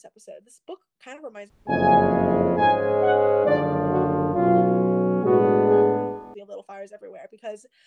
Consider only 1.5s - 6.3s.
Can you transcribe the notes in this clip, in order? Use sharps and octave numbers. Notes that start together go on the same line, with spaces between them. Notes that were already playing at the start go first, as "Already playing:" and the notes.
F#1 F2 C#3 G#3 G#5
G#2 G#3 C#4 G#5
F#5
F#1 F#2 D3 F3 D5
F#4
B1 B2 F#3 C#4 F4
A2 G#3 B3 D4 F#4
G#4